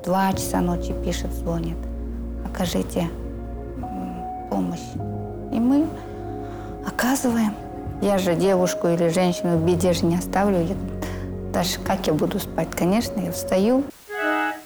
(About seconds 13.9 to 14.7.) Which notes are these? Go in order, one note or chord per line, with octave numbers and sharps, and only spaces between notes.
D#4 G#4 E5 F#5